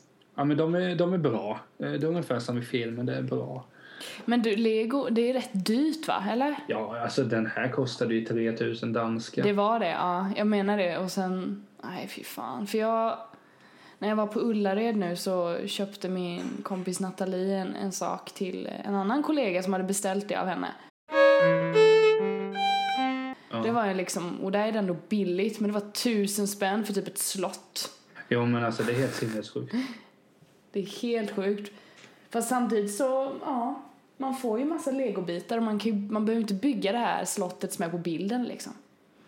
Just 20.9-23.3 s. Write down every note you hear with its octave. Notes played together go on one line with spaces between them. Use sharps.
D#4 C#5
E3
A4
G3
G5
C4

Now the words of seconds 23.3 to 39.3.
Ja. Det var ju liksom, och där är det ändå billigt, men det var tusen spänn för typ ett slott. Jo men alltså det är helt sinnessjukt. Det är helt sjukt. Fast samtidigt så, ja, man får ju massa legobitar och man, kan ju, man behöver inte bygga det här slottet som är på bilden liksom.